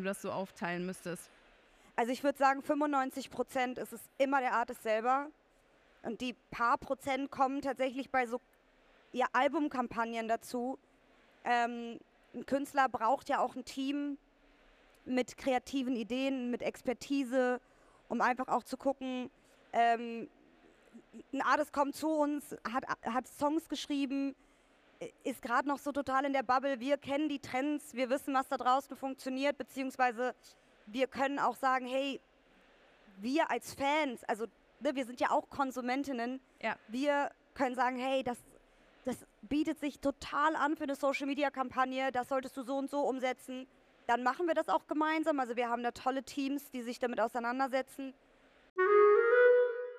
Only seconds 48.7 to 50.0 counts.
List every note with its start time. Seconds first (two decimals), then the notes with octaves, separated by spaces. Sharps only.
48.78 F#4
48.87 G#4
49.16 A#4
49.32 B4